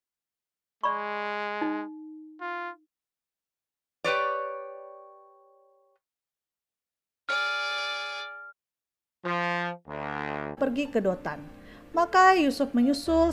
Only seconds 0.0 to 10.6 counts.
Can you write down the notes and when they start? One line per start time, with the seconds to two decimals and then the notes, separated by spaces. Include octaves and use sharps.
0.83 G#3 D5 B5 C#6
1.61 D#4
2.41 F4
4.04 G4 B4 C#5 D5
7.29 G#4 D5 F6
9.25 F3
9.88 D2